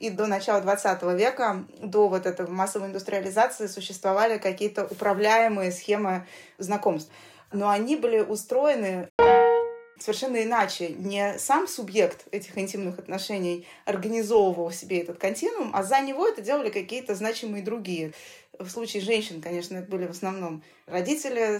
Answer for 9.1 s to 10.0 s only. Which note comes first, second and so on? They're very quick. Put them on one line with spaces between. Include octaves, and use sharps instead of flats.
A#4 A#5 F#5